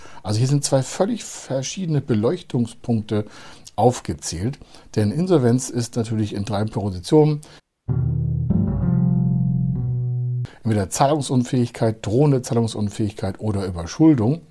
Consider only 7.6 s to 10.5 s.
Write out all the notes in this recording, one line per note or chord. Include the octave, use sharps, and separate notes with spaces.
E2 B2 D#3
G2 F3 G3 A3
B1 G2 C#3
D#1 C3 F3 G3
B2